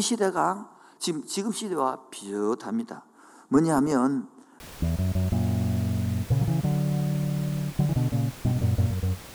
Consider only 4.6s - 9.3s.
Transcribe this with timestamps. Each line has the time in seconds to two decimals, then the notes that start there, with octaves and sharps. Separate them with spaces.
4.82 E2
4.98 F#2
5.15 F#2
5.32 F#2 A#2
6.30 A#2 C#3
6.41 F#3
6.48 C#3 E3
6.63 D3 F#3
7.79 D3 F#3
7.89 E3
7.96 B2 D3
8.12 A#2 C#3
8.45 G2 B2
8.55 G2
8.61 F#2 A#2
8.78 F#2 A#2
8.90 F#2
9.03 F#2